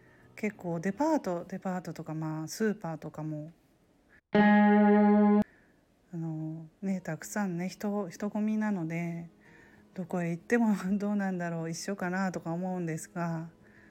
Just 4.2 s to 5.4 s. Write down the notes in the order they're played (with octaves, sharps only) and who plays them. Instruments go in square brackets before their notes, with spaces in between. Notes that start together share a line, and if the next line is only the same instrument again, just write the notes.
[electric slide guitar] G#3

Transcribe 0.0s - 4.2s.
結構デパートデパートとかまあスーパーとかも